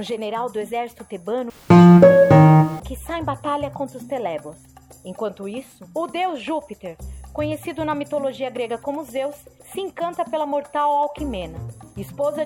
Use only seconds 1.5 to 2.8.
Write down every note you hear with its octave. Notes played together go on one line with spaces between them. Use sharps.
F3
C#5
D#3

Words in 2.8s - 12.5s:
que sai em batalha contra os Telébos. Enquanto isso, o deus Júpiter, conhecido na mitologia grega como Zeus, se encanta pela mortal Alquimena, esposa